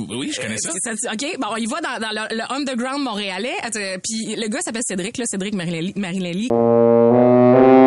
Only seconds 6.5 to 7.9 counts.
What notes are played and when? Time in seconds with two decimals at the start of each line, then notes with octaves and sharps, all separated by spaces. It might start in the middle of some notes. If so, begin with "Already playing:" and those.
Already playing: A#2
7.11 B2
7.54 C3